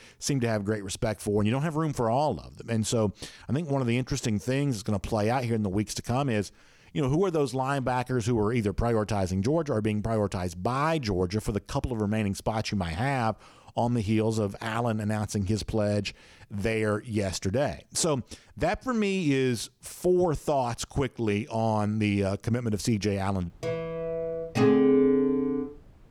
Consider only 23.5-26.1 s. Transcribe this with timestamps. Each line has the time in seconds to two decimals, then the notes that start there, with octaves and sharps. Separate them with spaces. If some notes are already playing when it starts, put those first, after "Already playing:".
23.63 E3
24.55 D3 C4 G#4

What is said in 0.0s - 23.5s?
seem to have great respect for, and you don't have room for all of them. And so, I think one of the interesting things that's going to play out here in the weeks to come is you know, who are those linebackers who are either prioritizing Georgia or being prioritized by Georgia for the couple of remaining spots you might have on the heels of Allen announcing his pledge there yesterday. So that for me is four thoughts quickly on the uh, commitment of CJ Allen to